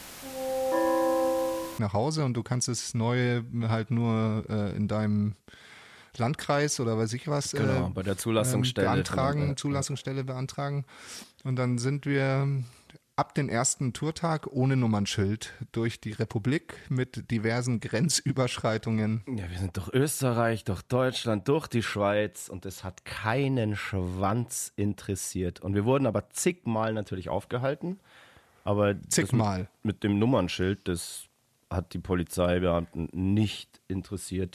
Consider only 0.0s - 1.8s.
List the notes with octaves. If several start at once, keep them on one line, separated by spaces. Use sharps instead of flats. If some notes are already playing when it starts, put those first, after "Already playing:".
C4
E4 C#5 C6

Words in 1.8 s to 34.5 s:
nach Hause und du kannst das Neue halt nur äh, in deinem Landkreis oder weiß ich was Genau, äh, bei der Zulassungsstelle. beantragen, Äh, Zulassungsstelle beantragen und dann sind wir ab den ersten Tourtag ohne Nummernschild durch die Republik mit diversen Grenzüberschreitungen. Ja, wir sind durch Österreich, durch Deutschland, durch die Schweiz und es hat keinen Schwanz interessiert. Und wir wurden aber zigmal natürlich aufgehalten. Aber Zigmal. Mit, mit dem Nummernschild, das hat die Polizeibeamten nicht interessiert.